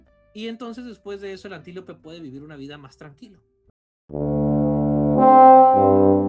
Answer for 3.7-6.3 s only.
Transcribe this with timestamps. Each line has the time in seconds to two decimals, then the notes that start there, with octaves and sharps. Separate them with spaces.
4.12 D2
5.18 C4
5.74 G2